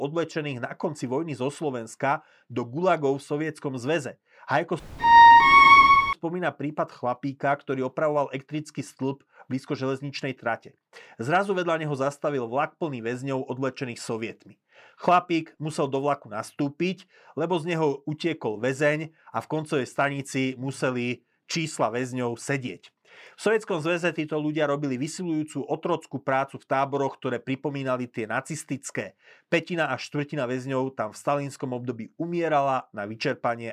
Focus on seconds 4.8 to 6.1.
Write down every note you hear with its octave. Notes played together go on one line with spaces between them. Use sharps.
A#5
C#6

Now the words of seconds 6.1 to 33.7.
spomína prípad chlapíka, ktorý opravoval elektrický stĺp blízko železničnej trate. Zrazu vedľa neho zastavil vlak plný väzňov odlečených sovietmi. Chlapík musel do vlaku nastúpiť, lebo z neho utiekol väzeň a v koncovej stanici museli čísla väzňov sedieť. V Sovietskom zväze títo ľudia robili vysilujúcu otrockú prácu v táboroch, ktoré pripomínali tie nacistické. Petina až štvrtina väzňov tam v stalinskom období umierala na vyčerpanie